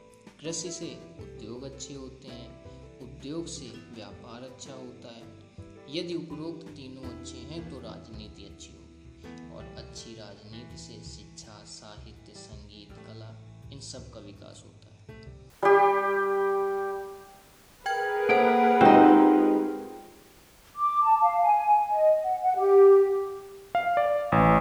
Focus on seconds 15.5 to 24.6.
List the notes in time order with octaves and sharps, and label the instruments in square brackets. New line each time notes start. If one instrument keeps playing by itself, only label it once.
[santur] G3 G4
[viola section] G#4 A#4 B4 [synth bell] G5 G#6
[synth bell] A#3 A4 C5 [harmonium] F#5 [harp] D7
[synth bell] G#3 F4 G4 [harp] C4 D#4
[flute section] D6
A5
F5
G#5
D#5
F#5
F#5
G4
[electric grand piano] F5
D5
A1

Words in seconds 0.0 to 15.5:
कृषि से उद्योग अच्छे होते हैं। उद्योग से व्यापार अच्छा होता है। यदि उपरोक्त तीनों अच्छे हैं तो राजनीति अच्छी होगी। और अच्छी राजनीति से शिक्षा, साहित्य, संगीत, कला, इन सब का विकास होता है।